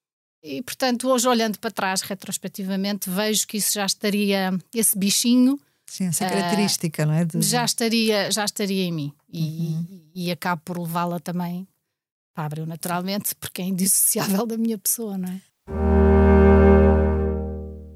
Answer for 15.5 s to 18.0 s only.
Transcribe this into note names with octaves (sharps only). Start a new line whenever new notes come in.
D#2 G3